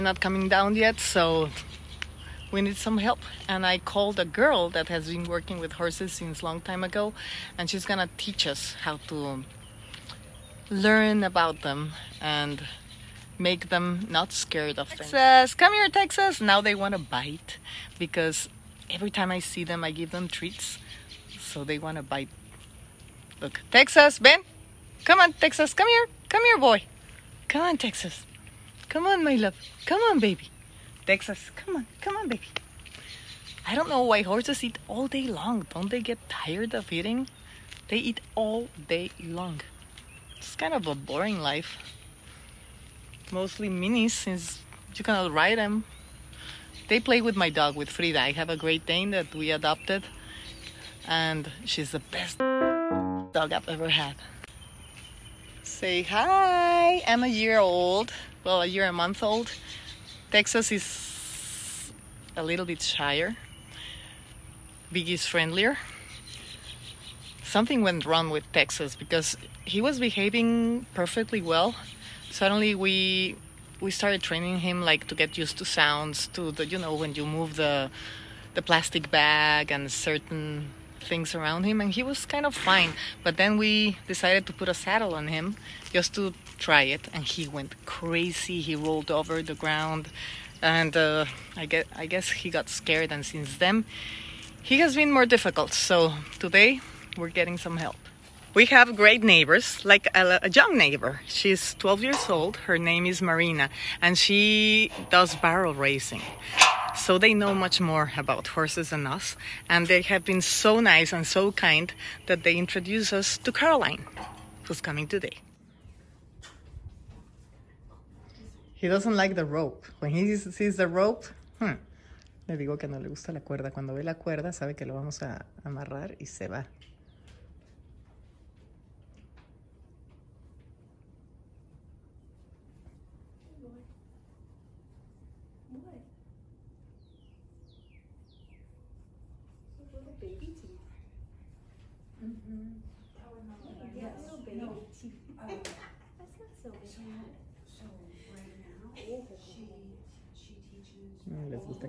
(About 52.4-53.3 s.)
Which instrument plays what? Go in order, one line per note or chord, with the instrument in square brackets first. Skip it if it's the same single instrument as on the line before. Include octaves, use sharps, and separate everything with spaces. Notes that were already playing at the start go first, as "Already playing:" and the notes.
Already playing: [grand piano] C4
E4
F#2